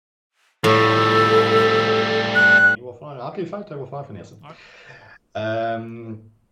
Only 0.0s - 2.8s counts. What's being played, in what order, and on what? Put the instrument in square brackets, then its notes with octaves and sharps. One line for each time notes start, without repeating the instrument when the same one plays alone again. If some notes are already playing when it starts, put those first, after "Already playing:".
[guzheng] A2 [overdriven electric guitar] F3 G3 [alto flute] A4
[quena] F#6